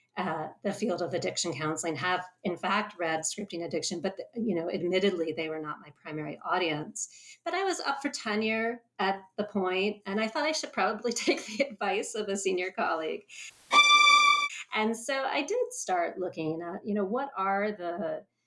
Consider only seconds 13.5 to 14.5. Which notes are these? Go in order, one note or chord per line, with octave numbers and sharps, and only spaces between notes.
D6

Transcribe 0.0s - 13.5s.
uh, the field of addiction counseling have in fact read scripting addiction but you know admittedly they were not my primary audience. But i was up for tenure at the point and i thought i should probably take the advice of a senior colleague.